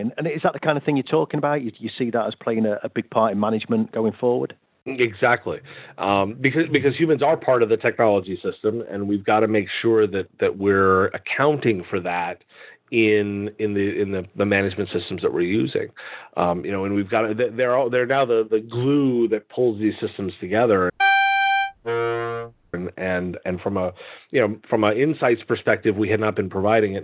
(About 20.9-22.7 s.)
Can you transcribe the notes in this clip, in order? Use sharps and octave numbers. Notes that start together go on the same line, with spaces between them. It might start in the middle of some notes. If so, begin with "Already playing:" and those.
G5
A#2